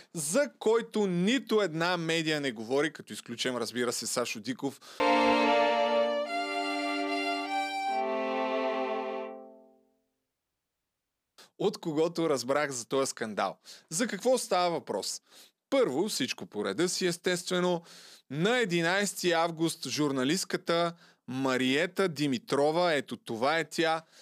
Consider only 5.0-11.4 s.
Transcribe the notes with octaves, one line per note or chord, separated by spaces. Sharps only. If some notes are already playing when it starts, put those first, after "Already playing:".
Already playing: A#3 D4 A4 C5
D5
D4 G4 F5
F5
G5
A3 C4 G4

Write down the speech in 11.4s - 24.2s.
от когото разбрах за този скандал. За какво става въпрос? Първо, всичко по реда си естествено, на 11 август журналистката Мариета Димитрова, ето това е тя,